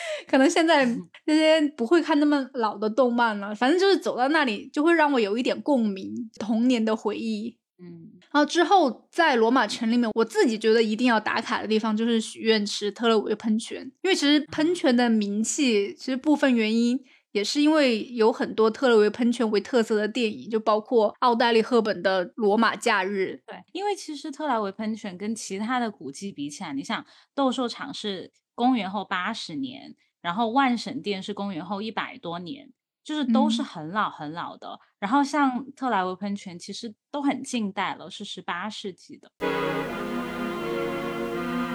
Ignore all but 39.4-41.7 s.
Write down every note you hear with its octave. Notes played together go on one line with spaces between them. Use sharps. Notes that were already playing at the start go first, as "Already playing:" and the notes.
Already playing: D#3 F#3 C#4 G#4 B4
F3 G#3 B3 F4
D#3 F#3 A#3 C#4
F3
B3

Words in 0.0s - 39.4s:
可能现在那些不会看那么老的动漫了，反正就是走到那里就会让我有一点共鸣，童年的回忆。嗯，然后之后在罗马城里面，我自己觉得一定要打卡的地方就是许愿池特勒维喷泉，因为其实喷泉的名气，其实部分原因也是因为有很多特勒维喷泉为特色的电影，就包括奥黛丽赫本的《罗马假日》。对，因为其实特莱维喷泉跟其他的古迹比起来，你想斗兽场是公元后八十年，然后万神殿是公元后一百多年。就是都是很老很老的，然后像特莱维喷泉，其实都很近代了，是十八世纪的。